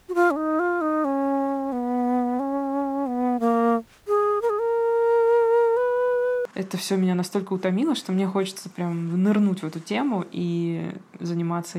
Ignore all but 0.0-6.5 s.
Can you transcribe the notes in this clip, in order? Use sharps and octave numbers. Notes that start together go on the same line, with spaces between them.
F#4
F4
C#4
D#4
F4
D#4
C#4
B3
C#4
B3
A#3
G#4
A#4
G#4
A#4
B4